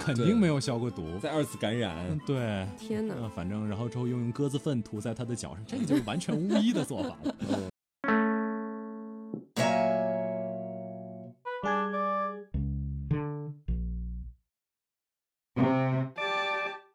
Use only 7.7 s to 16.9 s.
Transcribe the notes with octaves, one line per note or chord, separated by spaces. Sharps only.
A3 C#4
A#2 F#3 A#3 C#5 E5 G#5
B4
G3 D4 G#4 G#6
D5
C#2
D3
A#1
C3
G4 D5 A5